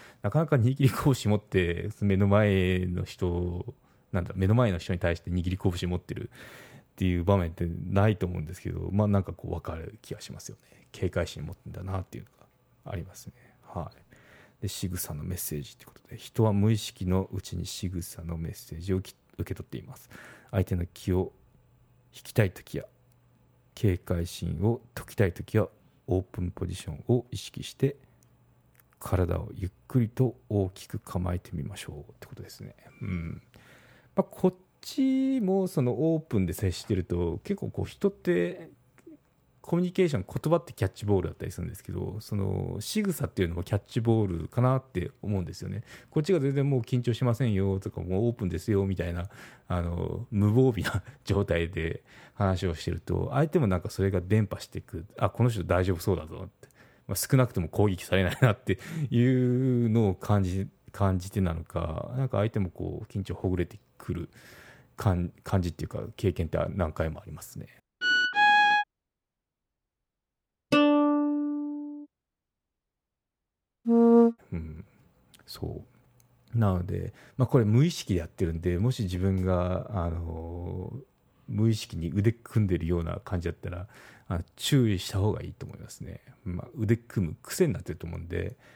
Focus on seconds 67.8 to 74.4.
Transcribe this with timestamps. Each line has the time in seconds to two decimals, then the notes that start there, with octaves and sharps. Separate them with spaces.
68.03 F#6
68.35 G#5
70.72 D4
73.86 A#3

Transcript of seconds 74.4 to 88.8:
うん、そう。なので、まあ、これ無意識でやってるんでもし自分があの無意識に腕組んでるような感じだったらあ注意した方がいいと思いますね、まあ、腕組む癖になってると思うんで